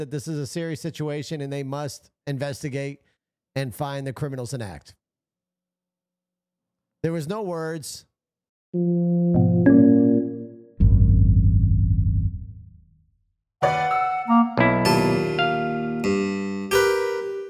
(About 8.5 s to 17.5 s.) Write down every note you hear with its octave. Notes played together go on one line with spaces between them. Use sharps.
F3
G#2 B2
A#2 G3 C#4
D#1 G#1 F#2
D#2 B4 D5 F#5
E6
A#3 A#5
B1 E4
D#2 A#2 A5
F5
G2
G4 A#4 B4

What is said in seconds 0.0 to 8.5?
that this is a serious situation and they must investigate and find the criminals in act. There was no words.